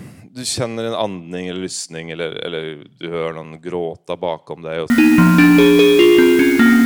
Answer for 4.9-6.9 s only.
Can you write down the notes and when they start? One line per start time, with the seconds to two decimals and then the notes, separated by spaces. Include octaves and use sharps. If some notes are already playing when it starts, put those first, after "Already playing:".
Already playing: A#3 B3
4.98 D#4
5.18 F3
5.38 D4
5.58 G#4
5.79 G#4
5.99 F4
6.18 C4
6.39 C#4
6.59 A#3